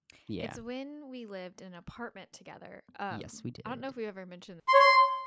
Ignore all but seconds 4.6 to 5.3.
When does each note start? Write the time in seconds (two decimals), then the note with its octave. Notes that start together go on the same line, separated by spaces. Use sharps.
4.68 C6
4.74 C#5
4.79 C6